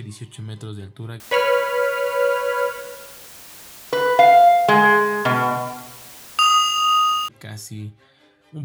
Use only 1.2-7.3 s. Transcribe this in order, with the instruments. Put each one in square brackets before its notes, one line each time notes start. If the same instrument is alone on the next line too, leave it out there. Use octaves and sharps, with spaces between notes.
[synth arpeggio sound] B4 C#5 B5 F6
[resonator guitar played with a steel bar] B4
F5
G#3
B2
[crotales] D#6 F7